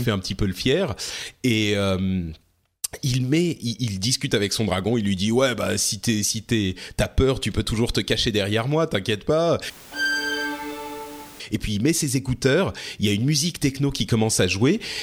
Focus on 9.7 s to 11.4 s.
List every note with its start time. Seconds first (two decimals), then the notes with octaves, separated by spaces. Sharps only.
9.95 D4 A4 G6